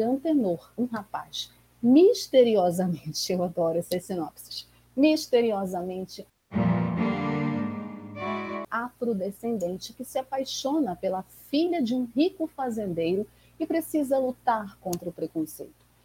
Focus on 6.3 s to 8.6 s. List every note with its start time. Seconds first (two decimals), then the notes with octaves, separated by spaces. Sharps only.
6.52 F2 A#2 E3 F3 G3
6.96 D3 G3 A#3 D4
7.55 G#2
8.19 G#3 E4 F#4 D5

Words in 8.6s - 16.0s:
afrodescendente que se apaixona pela filha de um rico fazendeiro e precisa lutar contra o preconceito.